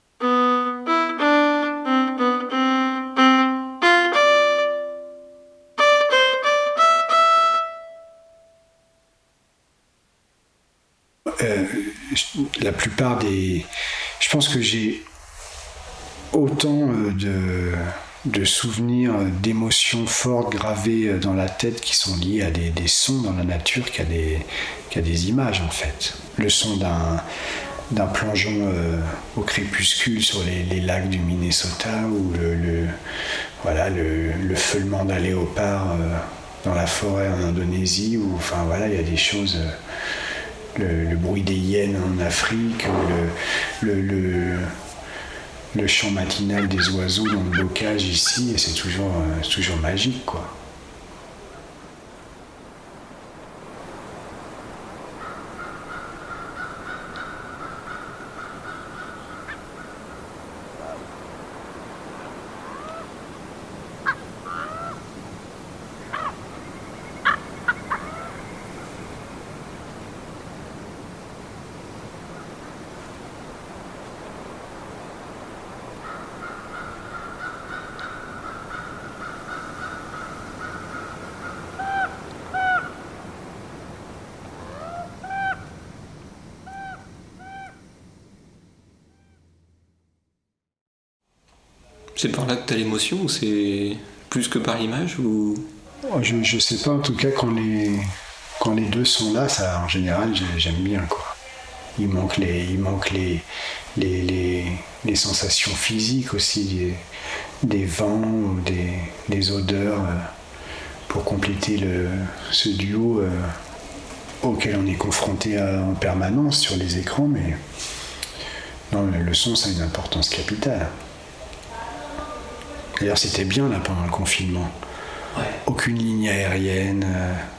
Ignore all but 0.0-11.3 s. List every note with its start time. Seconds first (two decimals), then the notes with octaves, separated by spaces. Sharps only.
0.21 B3
0.87 E4
1.19 D4
1.85 C4
2.18 B3
2.50 C4
3.16 C4
3.82 F4
4.14 D5
5.78 D5
6.11 C5
6.44 D5
6.77 E5
7.10 E5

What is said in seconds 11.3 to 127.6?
euh, la plupart des... Je pense que j'ai autant euh, de de souvenirs, d'émotions fortes gravées dans la tête qui sont liées à des, sons dans la nature qu'à des, des images en fait. Le son d'un plongeon euh, au crépuscule sur les, lacs du Minnesota ou le, voilà, le, feulement d'un léopard euh, dans la forêt en Indonésie ou enfin voilà il y a des choses euh, le, bruit des hyènes en Afrique le, le chant matinal des oiseaux dans le bocage ici, et c'est toujours, euh, toujours magique, quoi. C'est par là que tu as l'émotion ou c'est plus que par l'image ou... Oh, je, je sais pas, en tout cas, quand les, quand les deux sont là, ça, en général, j'aime bien. Quoi. Il manque les, il manque les, les, les, sensations physiques aussi, des, vents ou des, odeurs euh, pour compléter le, ce duo euh, auquel on est confronté en permanence sur les écrans. Mais non, le son, ça a une importance capitale. D'ailleurs, c'était bien là pendant le confinement. Aucune ligne aérienne. Euh.